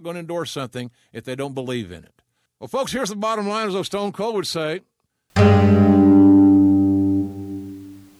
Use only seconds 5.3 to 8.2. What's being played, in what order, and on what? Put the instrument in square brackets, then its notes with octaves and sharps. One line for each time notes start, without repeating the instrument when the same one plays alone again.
[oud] G2 G#3